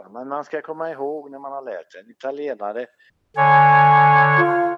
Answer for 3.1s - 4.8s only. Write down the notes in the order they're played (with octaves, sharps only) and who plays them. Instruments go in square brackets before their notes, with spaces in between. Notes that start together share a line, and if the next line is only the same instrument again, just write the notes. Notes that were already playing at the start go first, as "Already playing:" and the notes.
[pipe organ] D3 C#5 [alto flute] G#5
[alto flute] F4